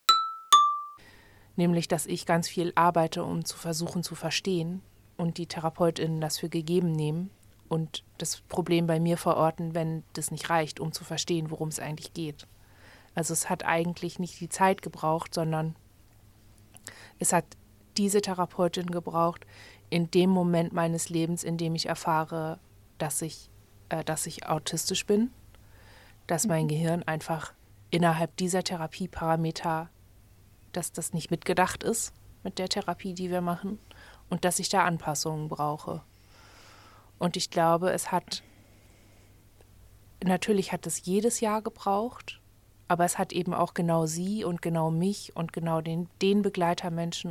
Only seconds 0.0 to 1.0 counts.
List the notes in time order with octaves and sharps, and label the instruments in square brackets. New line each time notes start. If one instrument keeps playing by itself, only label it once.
[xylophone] E6
D6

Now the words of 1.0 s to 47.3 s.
Nämlich, dass ich ganz viel arbeite, um zu versuchen zu verstehen und die TherapeutInnen das für gegeben nehmen und das Problem bei mir verorten, wenn das nicht reicht, um zu verstehen, worum es eigentlich geht. Also es hat eigentlich nicht die Zeit gebraucht, sondern es hat diese Therapeutin gebraucht in dem Moment meines Lebens, in dem ich erfahre, dass ich, äh, dass ich autistisch bin, dass mein mhm. Gehirn einfach innerhalb dieser Therapieparameter, dass das nicht mitgedacht ist mit der Therapie, die wir machen und dass ich da Anpassungen brauche. Und ich glaube, es hat, natürlich hat es jedes Jahr gebraucht, aber es hat eben auch genau sie und genau mich und genau den, den Begleitermenschen